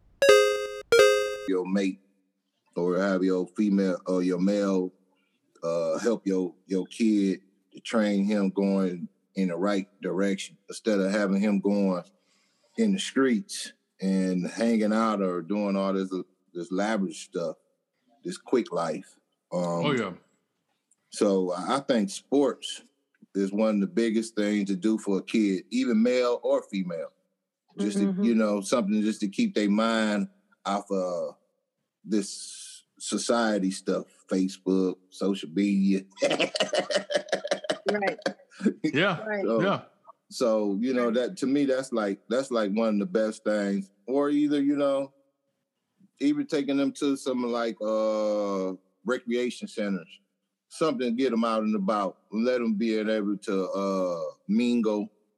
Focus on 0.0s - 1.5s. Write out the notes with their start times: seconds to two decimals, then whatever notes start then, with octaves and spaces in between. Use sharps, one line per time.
0.22 C#5
0.29 G#4 C5
0.92 A#4
0.99 G#4 C5